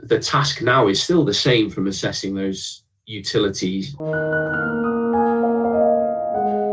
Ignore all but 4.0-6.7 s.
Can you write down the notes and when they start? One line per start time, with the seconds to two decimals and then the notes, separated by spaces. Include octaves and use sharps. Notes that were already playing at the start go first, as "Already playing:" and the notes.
Already playing: D#3
4.13 F#6
4.32 F#6
4.46 F#6
4.53 A#3 F6
4.84 D#6
5.13 G#5
5.43 F5
5.64 F5
5.73 D#5
6.34 G#3 F#5